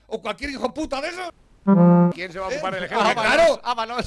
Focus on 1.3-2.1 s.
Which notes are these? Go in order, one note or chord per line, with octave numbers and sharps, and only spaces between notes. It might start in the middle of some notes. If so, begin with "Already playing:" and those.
G3
F3